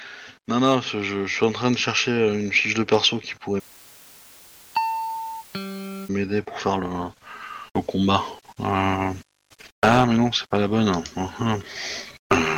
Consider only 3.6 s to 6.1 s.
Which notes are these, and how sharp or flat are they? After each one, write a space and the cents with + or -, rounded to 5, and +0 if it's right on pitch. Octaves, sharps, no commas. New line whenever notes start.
A5 +35
G3 -15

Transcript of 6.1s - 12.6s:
m'aider pour faire le, combat. Euh, Ah, mais non, c'est pas la bonne. Euh,